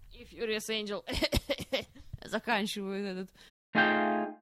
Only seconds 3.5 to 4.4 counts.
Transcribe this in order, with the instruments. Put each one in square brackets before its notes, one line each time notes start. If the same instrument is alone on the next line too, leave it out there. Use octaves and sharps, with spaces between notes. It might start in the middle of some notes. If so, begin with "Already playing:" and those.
[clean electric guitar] A3 D#4 F4 G#4 F5 G5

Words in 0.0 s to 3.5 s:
И Furious Angel. Заканчиваю этот